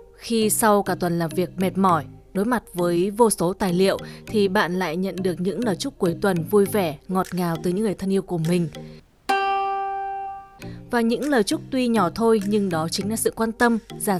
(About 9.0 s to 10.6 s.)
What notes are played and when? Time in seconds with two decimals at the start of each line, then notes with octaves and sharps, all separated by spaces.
9.29 G4